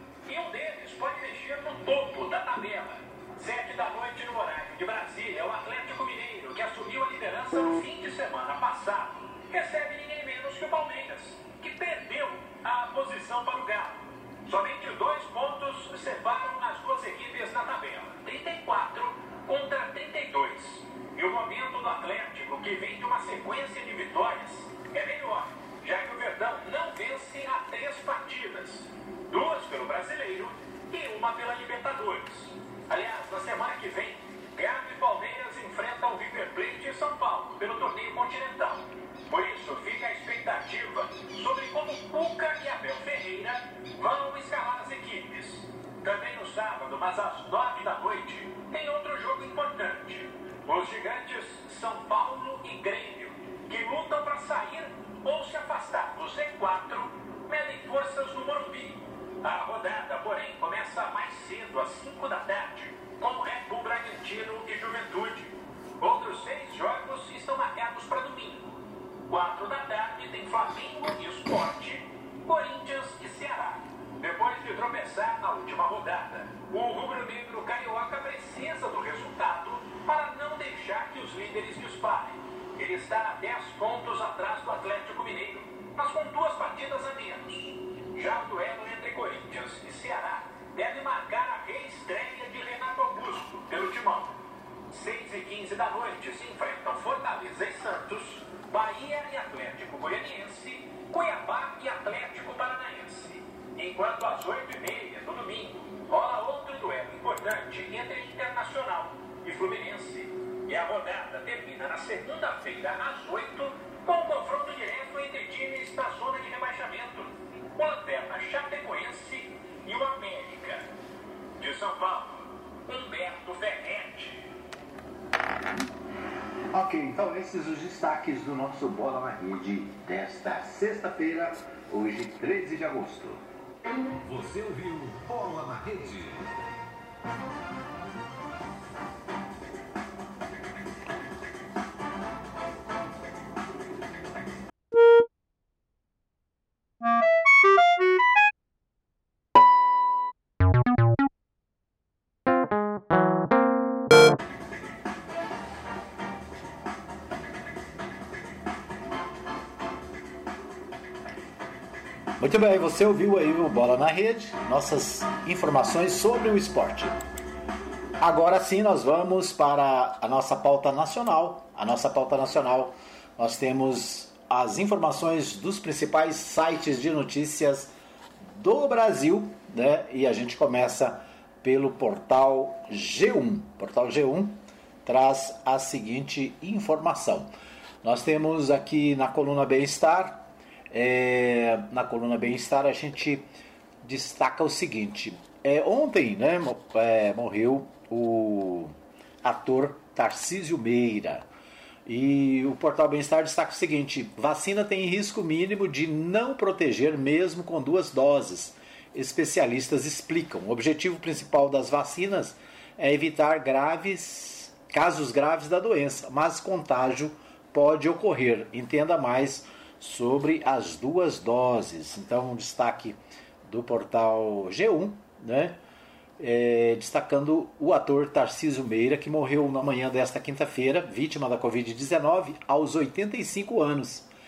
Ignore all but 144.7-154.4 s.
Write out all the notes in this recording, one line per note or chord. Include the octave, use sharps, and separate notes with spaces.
A#4
A#3
E5
C#6
G4
F5
F#4
B5
G#5
B5
F#2
B2
B3
A#2
C#4
C4 F4
G#3
E3 F#3
A#3 C4
D3 F3 A3 A#4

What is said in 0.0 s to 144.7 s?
E um deles pode mexer no topo da tabela. Sete da noite no horário de Brasília, o Atlético Mineiro, que assumiu a liderança no fim de semana passado, recebe ninguém menos que o Palmeiras, que perdeu a posição para o Galo. Somente dois pontos separam as duas equipes na tabela: 34 contra 32. E o momento do Atlético, que vem de uma sequência de vitórias, é melhor, já que o Verdão não vence há três partidas: duas pelo Brasileiro e uma pela Libertadores. Aliás, na semana que vem, Galo e Palmeiras enfrentam o River Plate e São Paulo pelo torneio continental. Por isso, fica a expectativa sobre como Cuca e Abel Ferreira vão escalar as equipes. Também no sábado, mas às nove da noite, tem outro jogo importante. Os gigantes São Paulo e Grêmio, que lutam para sair ou se afastar do Z4, medem forças no Morumbi. A rodada, porém, começa mais cedo, às 5 da tarde, com Red Bull Bragantino e Juventude. Outros seis jogos estão marcados para domingo. 4 da tarde tem Flamengo e Esporte, Corinthians e Ceará. Depois de tropeçar na última rodada, o rubro-negro carioca precisa do resultado para não deixar que os líderes disparem. Ele está a 10 pontos atrás do Atlético Mineiro, mas com duas partidas a menos. Já o duelo entre Corinthians e Ceará deve marcar a reestreia de Renato Augusto pelo timão. 6 e 15 da noite se enfrentam Fortaleza e Santos, Bahia e Atlético Goianiense, Cuiabá e Atlético Paranaense. Enquanto às 8h30 do domingo rola outro duelo importante entre Internacional e Fluminense. E a rodada termina na segunda-feira às 8 com o confronto direto entre times da zona de rebaixamento. O Lanterna Chapecoense e o América. De São Paulo, Humberto Ferretti. Ok, então esses os destaques do nosso Bola na Rede desta sexta-feira, hoje 13 de agosto. Você ouviu Bola na Rede.